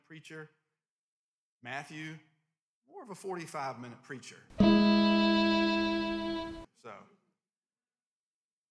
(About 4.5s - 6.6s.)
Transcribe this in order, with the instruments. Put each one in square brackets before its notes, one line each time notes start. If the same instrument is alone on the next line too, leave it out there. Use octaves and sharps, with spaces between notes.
[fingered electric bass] G#3 [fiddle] E4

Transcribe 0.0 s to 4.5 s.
preacher. Matthew, more of a 45 minute preacher.